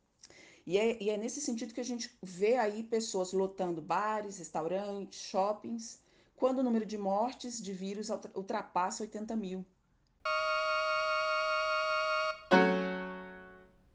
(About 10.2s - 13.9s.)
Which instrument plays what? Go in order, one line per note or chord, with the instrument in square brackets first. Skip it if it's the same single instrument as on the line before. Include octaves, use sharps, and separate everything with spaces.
[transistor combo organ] D#5 C#6 F6
[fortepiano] F#3 A3 C#4 F#4 C#5